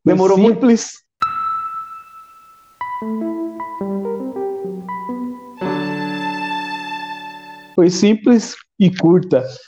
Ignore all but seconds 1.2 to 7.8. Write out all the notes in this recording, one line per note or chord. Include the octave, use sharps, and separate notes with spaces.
E6
B5
A3
E4
B5
G3
A#4
C4
G4
F#3
B5
B3
D3 F#3 A5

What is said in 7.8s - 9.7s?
Foi simples e curta.